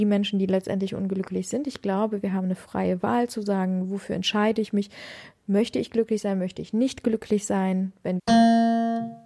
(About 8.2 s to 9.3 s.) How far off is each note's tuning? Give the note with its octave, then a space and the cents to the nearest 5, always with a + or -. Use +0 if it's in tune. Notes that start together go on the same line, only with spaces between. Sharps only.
A#3 -25